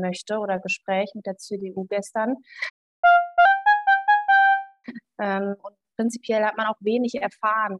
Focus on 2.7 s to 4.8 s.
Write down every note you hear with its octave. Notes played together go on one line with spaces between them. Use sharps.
F5
F5
G5
G#5
G5
G#5
G5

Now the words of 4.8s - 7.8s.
ähm, und prinzipiell hat man auch wenig erfahren